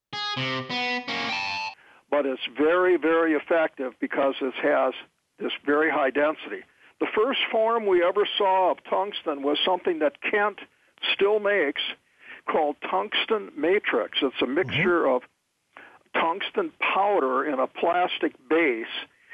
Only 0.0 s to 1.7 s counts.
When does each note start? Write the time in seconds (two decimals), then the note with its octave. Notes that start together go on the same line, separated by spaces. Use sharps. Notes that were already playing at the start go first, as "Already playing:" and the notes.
0.13 G#4
0.37 C3
0.70 B3
1.08 A#3 C#4
1.29 G5 A5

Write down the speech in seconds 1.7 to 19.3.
but it's very, very effective because it has this very high density. The first form we ever saw of tungsten was something that Kent still makes called tungsten matrix. It's a mixture mm-hmm. of tungsten powder in a plastic base,